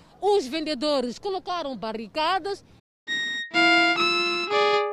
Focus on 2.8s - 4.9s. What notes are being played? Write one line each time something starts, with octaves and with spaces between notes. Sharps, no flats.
A#6
E4 F5
F4 E6
G#4 D5